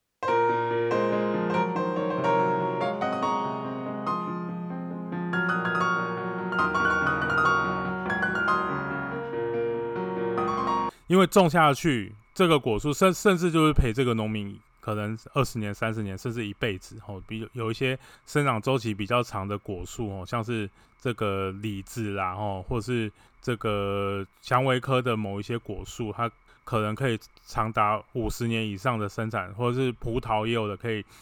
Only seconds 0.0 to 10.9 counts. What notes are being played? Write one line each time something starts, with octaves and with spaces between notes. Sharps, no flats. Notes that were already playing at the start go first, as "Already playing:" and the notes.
C5
A#2 A#4
A#2
A#2
G#3 C5
G#3
F3
C5
F#3 A#4
D#3 C5
D#3 C#5
C5
C3
A#4 C#5
F#3
F#3
G#3 C#5 F5
C4 D#5 F#5
D#6
G#3 A#5 C#6
C3
C4
G#3
F3 C6 D#6
F3
F3
C4
G#3
F3
F#3 F6 G#6
D#6 F#6
A#2
F6 G#6
F#3 D#6
C#6 F6
A#2
F#3
F#3
F6
D#2 C6 D#6
C#6 F6
D#2
F#6
C#6 F6
C#3
D#6 F#6
A#3 F#6
F6
D#6
F#3 C#6 F6
F#3
F#3
C#2 G#6
F#6
F#3
F6
F#3 C6 D#6
C#3
C#3
A#3
A#2
A#3
A#3
F#3
A#2
C#2 D#6
C#6
C4 C6
A#5 C#6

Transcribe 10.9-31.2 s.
因为种下去，这个果树甚甚至就是陪这个农民。可能二十年、三十年，甚至一辈子哦。比有一些生长周期比较长的果树哦，像是这个李子啦哦，或是这个蔷薇科的某一些果树，它可能可以长达五十年以上的生产，或者是葡萄也有的可以